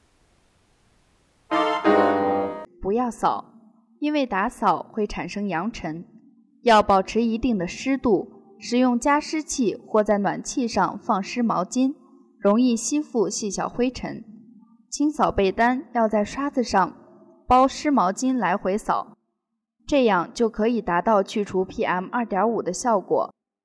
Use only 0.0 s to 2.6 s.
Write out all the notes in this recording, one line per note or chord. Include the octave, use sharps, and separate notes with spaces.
D#4 A4 F5 C6 D6
G2 G#3 C4 D#4 F#4 G#4
F2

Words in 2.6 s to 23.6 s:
不要扫，因为打扫会产生扬尘。要保持一定的湿度，使用加湿器或在暖气上放湿毛巾，容易吸附细小灰尘。清扫被单要在刷子上包湿毛巾来回扫，这样就可以达到去除 PM 二点五的效果。